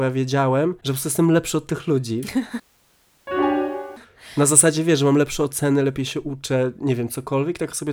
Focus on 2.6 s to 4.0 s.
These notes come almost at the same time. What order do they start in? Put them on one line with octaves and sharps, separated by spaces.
C#5 F#4 D4 G4 G#5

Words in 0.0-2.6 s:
ja wiedziałem, że po prostu jestem lepszy od tych ludzi.